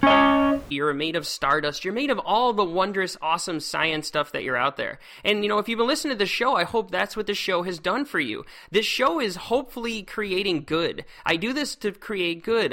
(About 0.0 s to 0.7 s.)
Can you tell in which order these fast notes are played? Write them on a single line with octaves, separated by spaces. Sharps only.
C#4 D#5 C#5